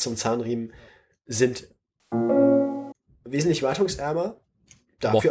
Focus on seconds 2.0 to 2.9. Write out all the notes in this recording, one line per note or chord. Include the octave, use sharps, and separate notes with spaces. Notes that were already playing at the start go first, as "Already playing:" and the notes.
A#2
C#4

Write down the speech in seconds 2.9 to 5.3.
wesentlich wartungsärmer, dafür